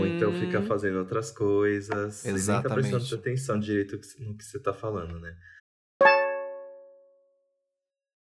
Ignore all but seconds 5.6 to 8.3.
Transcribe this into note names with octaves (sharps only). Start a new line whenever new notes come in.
C#5 A5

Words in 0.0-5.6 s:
ou então fica fazendo outras coisas, Exatamente. e nem tá prestando atenção direito no que você tá falando, né?